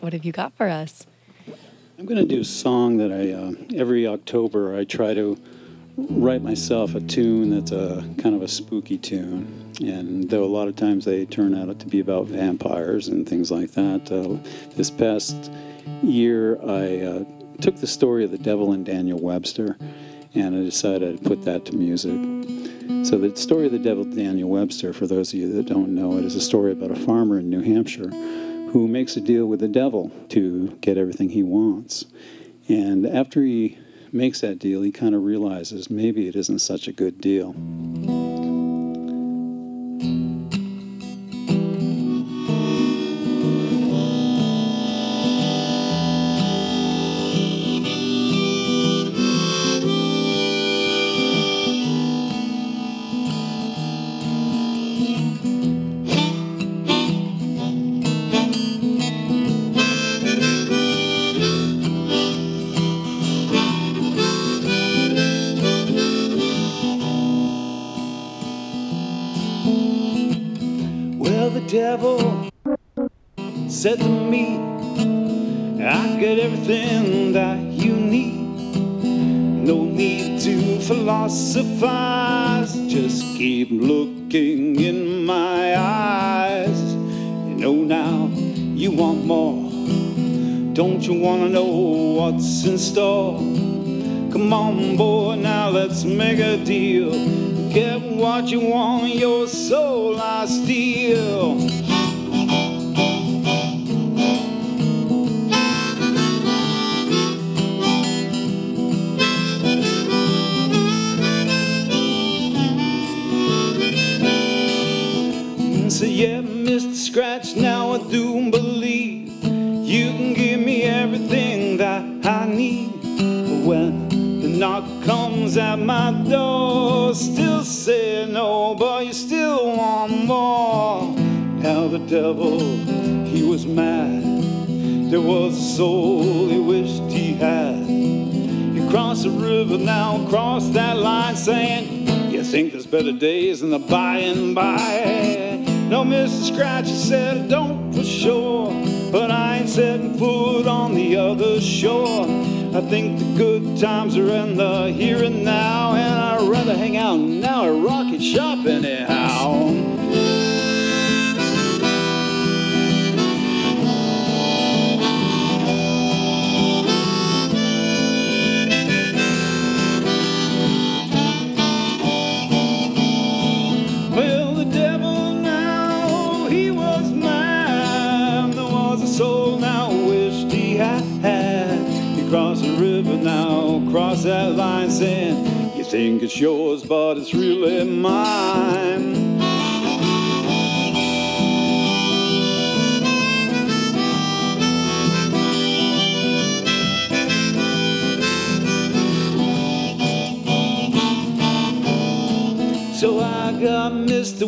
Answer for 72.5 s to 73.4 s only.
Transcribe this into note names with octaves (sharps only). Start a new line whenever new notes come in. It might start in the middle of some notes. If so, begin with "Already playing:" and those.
C4 D4
B3 C#4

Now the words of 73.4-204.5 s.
said to me, I got everything that you need. No need to philosophize, just keep looking in my eyes. You know now you want more. Don't you want to know what's in store? Come on, boy, now let's make a deal. Get what you want, your soul I steal. Scratch, now I do believe you can give me everything that I need. But when the knock comes at my door, still say no, but you still want more. Now the devil, he was mad. There was a soul he wished he had. He crossed the river, now crossed that line, saying, You think there's better days in the by and by? No, Mr. Scratch, said, I don't for sure. But I ain't setting foot on the other shore. I think the good times are in the here and now, and I'd rather hang out now at Rocket Shop anyhow. Now, crossed that line saying, You think it's yours, but it's really mine. So I got Mr.